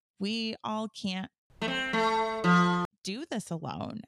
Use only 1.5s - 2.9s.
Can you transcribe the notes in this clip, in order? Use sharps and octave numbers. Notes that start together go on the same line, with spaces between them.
A3
C4
A3
F3